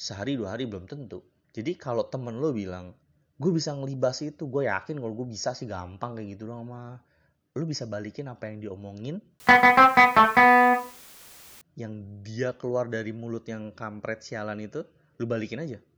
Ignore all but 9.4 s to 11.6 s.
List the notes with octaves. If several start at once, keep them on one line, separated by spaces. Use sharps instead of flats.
B3
B3
C4
B3
A3
B3